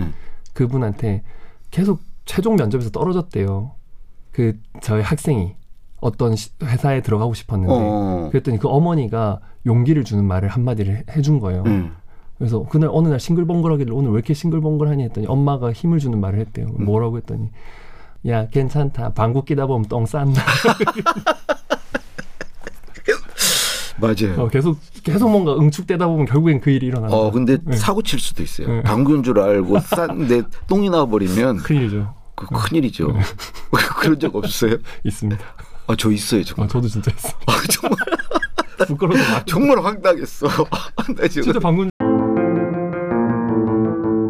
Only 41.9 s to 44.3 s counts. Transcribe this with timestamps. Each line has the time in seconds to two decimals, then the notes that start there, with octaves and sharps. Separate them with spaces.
42.00 A2 C4
42.19 A2
42.37 F3
42.56 F3
42.74 F3
42.93 F3
43.11 A#2
43.30 A#2
43.49 A2
43.67 A2
43.85 E3
44.04 A2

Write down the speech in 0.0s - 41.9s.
음. 그분한테 계속 최종 면접에서 떨어졌대요. 그 저희 학생이 어떤 시- 회사에 들어가고 싶었는데 어. 그랬더니 그 어머니가 용기를 주는 말을 한마디를 해- 해준 거예요. 음. 그래서 그날 어느 날 싱글벙글하길래 오늘 왜 이렇게 싱글벙글하니 했더니 엄마가 힘을 주는 말을 했대요. 음. 뭐라고 했더니 야 괜찮다 방구 끼다 보면 똥 싼다. 맞아요. 어, 계속 계속 뭔가 응축되다 보면 결국엔 그 일이 일어나는 어. 근데 네. 사고 칠 수도 있어요. 네. 방구인 줄 알고 싼데 똥이 나와버리면 큰일이죠. 그 큰일이죠. 그런 적 없어요? 있습니다. 아, 저 있어요, 정말. 어, 저도 진짜 있어요. 아, 정말, 부끄러워서 막 정말 황당했어. 나 지금, 진짜 방구인